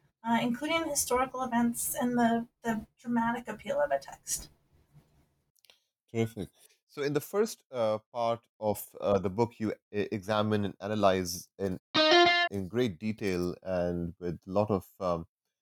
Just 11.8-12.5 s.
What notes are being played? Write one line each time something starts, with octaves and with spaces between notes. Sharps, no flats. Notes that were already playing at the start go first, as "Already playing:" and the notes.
D#4
F4
F4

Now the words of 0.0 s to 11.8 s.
uh, including historical events and the, the dramatic appeal of a text. Terrific. So, in the first uh, part of uh, the book, you examine and analyze in,